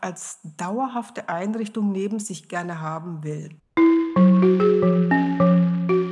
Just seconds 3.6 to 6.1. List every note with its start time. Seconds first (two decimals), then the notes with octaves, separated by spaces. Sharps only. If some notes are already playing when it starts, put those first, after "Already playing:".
3.77 E4
4.16 F#3
4.42 F#4
4.60 G#4
4.82 F3
5.11 C#4
5.40 F3
5.89 F#4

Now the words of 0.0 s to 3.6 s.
als dauerhafte Einrichtung neben sich gerne haben will.